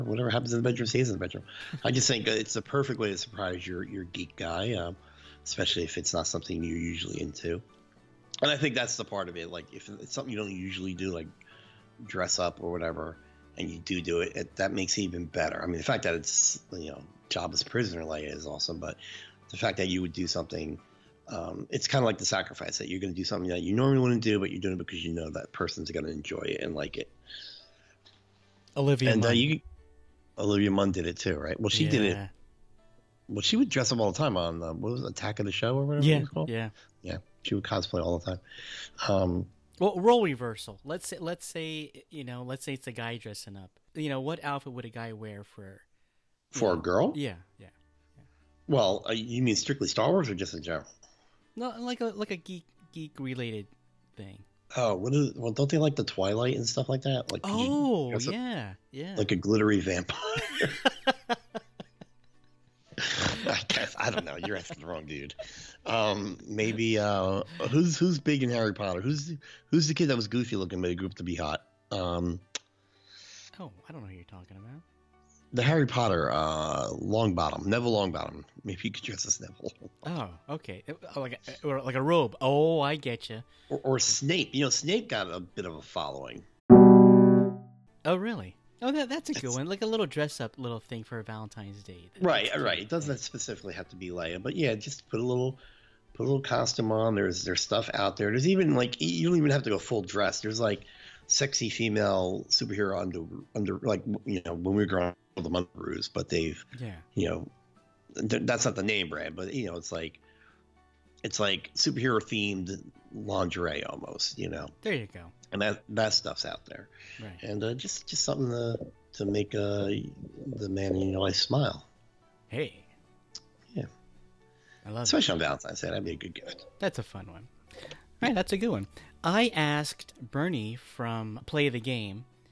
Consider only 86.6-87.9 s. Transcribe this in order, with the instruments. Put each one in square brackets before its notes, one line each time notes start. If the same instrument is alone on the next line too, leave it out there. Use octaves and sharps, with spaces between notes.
[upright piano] B2 G3